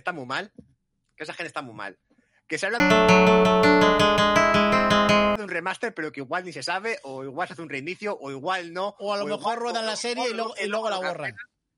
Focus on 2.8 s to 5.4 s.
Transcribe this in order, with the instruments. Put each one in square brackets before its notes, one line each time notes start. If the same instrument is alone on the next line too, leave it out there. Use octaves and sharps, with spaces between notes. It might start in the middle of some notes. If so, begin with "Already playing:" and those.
Already playing: [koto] F#3 D4
A3
F#3
A3
A3
D4
G#3
G#3
G#3
E4
G#3
C4
G#3
G#3